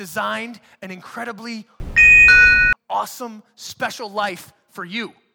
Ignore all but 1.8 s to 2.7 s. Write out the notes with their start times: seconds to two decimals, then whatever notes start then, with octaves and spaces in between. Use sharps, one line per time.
1.96 A#6 D#7
2.28 F#6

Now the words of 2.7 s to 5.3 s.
awesome, special life for you